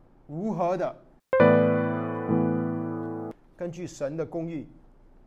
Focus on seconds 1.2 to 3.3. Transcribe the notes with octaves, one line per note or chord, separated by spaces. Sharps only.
C5
A2 E3 B3 B4 D5
A2 E3 B3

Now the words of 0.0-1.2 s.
如何的。”